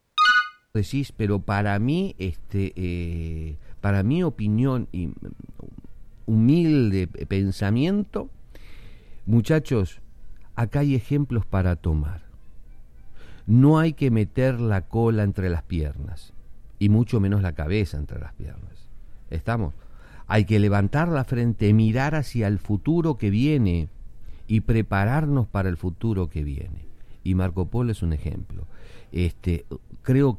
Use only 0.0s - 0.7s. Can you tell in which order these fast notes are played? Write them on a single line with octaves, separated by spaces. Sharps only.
D#6 C7 F#6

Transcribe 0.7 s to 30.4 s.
decís, pero para mí, este, eh, para mi opinión y mm, humilde pensamiento, muchachos, acá hay ejemplos para tomar. No hay que meter la cola entre las piernas, y mucho menos la cabeza entre las piernas. ¿Estamos? Hay que levantar la frente, mirar hacia el futuro que viene y prepararnos para el futuro que viene. Y Marco Polo es un ejemplo. Este, creo